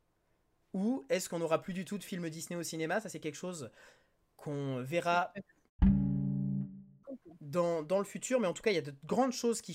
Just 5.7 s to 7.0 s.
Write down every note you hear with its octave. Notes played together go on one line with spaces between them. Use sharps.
C#3 G3